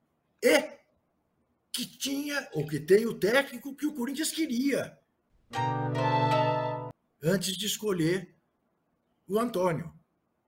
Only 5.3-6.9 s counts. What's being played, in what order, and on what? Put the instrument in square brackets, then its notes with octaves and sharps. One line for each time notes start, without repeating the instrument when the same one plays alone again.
[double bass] B2 D3 [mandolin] A#3 G5 A#5
[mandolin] A#4 C5 [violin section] E5 A5
[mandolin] B3 A#5 E6 [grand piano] D#5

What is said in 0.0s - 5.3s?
e que tinha, ou que tem o técnico que o Corinthians queria